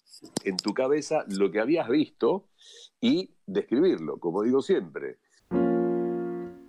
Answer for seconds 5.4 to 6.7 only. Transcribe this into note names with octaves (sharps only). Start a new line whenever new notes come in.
F3 A#3 C#4 F4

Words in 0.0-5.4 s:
en tu cabeza lo que habías visto y describirlo, como digo siempre.